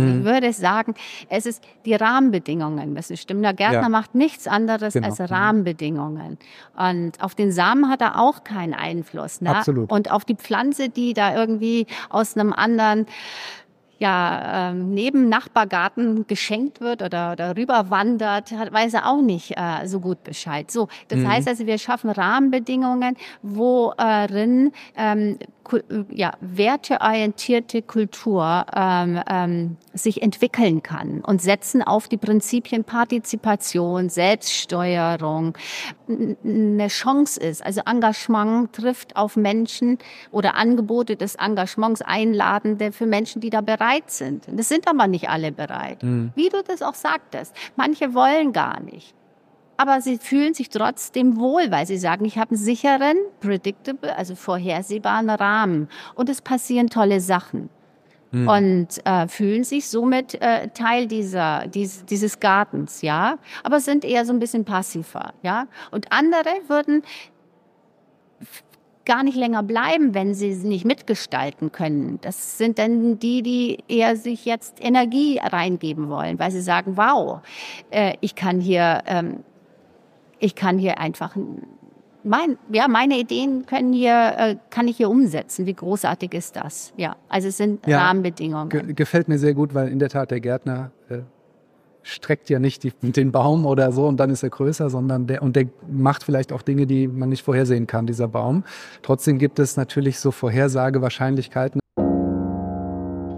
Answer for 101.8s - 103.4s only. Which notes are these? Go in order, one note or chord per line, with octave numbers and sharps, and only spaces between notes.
C#2 F#2 D#5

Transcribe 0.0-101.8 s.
Mhm. Ich würde sagen, es ist, die Rahmenbedingungen müssen stimmen. Der Gärtner ja. macht nichts anderes genau. als mhm. Rahmenbedingungen. Und auf den Samen hat er auch keinen Einfluss. Ne? Absolut. Und auf die Pflanze, die da irgendwie aus einem anderen ja ähm, neben Nachbargarten geschenkt wird oder, oder rüberwandert, hat, weiß er auch nicht äh, so gut Bescheid. So, das mhm. heißt also, wir schaffen Rahmenbedingungen, worin ähm, ja, werteorientierte Kultur ähm, ähm, sich entwickeln kann und setzen auf die Prinzipien Partizipation, Selbststeuerung eine Chance ist. Also Engagement trifft auf Menschen oder Angebote des Engagements einladende für Menschen, die da bereit sind. Das sind aber nicht alle bereit. Mhm. Wie du das auch sagtest. Manche wollen gar nicht aber sie fühlen sich trotzdem wohl, weil sie sagen, ich habe einen sicheren, predictable, also vorhersehbaren Rahmen und es passieren tolle Sachen. Mhm. Und äh, fühlen sich somit äh, Teil dieser, dies, dieses Gartens, ja, aber sind eher so ein bisschen passiver, ja. Und andere würden gar nicht länger bleiben, wenn sie nicht mitgestalten können. Das sind dann die, die eher sich jetzt Energie reingeben wollen, weil sie sagen, wow, äh, ich kann hier ähm, ich kann hier einfach mein, ja, meine Ideen können hier, äh, kann ich hier umsetzen. Wie großartig ist das? Ja, also es sind ja, Rahmenbedingungen. Ge gefällt mir sehr gut, weil in der Tat der Gärtner äh, streckt ja nicht die, den Baum oder so und dann ist er größer, sondern der, und der macht vielleicht auch Dinge, die man nicht vorhersehen kann, dieser Baum. Trotzdem gibt es natürlich so Vorhersagewahrscheinlichkeiten.